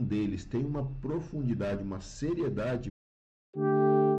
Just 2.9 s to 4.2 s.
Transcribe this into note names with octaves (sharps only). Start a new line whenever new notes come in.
D3 A3 G4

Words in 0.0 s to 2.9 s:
deles, tem uma profundidade, uma seriedade